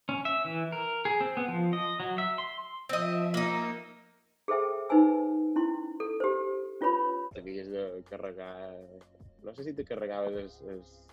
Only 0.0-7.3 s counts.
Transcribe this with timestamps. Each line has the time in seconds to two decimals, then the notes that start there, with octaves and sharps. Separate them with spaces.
0.09 C#4
0.25 E5
0.45 E3
0.72 A#4
1.05 G#4
1.21 C4
1.37 B3
1.48 F3
1.73 D#5
2.00 F#3
2.18 E5
2.38 C6
2.89 F3 C4 D#5 E5
3.34 A#3 D#4 A#4 E6 A#6
4.48 G#4 A4 C5 E5 G5
4.89 D#4 B4 C5 G#5 E6
5.56 C#4 E4 C6
6.00 A4
6.20 G4 C5
6.81 C#4 F4 B4 C#5 B5